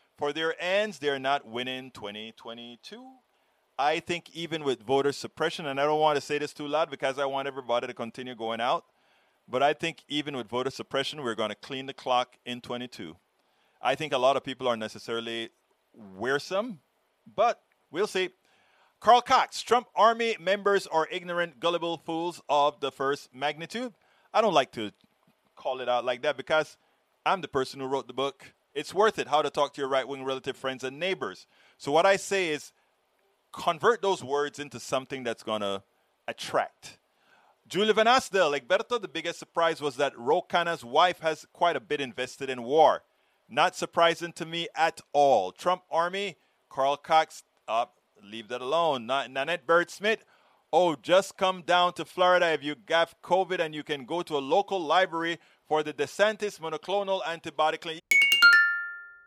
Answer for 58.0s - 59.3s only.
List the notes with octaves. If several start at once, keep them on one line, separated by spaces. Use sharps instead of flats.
C#7
F7
F7
F6
A6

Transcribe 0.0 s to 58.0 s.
for their ends. They're not winning 2022. I think even with voter suppression, and I don't want to say this too loud because I want everybody to continue going out. But I think even with voter suppression, we're going to clean the clock in 22. I think a lot of people are necessarily wearsome, but we'll see. Carl Cox, Trump army members are ignorant, gullible fools of the first magnitude. I don't like to call it out like that because I'm the person who wrote the book. It's worth it how to talk to your right wing relative friends and neighbors. So, what I say is convert those words into something that's going to attract. Julie Van Asdel, Egberto, the biggest surprise was that Ro Khanna's wife has quite a bit invested in war. Not surprising to me at all. Trump Army, Carl Cox, uh, leave that alone. Nanette Bird Smith, oh, just come down to Florida if you have COVID and you can go to a local library for the DeSantis monoclonal antibody clinic.